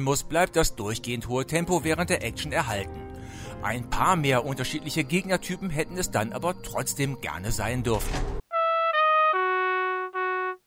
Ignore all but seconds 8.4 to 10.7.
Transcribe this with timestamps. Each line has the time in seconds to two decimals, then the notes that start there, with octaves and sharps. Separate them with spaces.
8.53 E5
8.93 D#5
9.33 F#4
10.14 F#4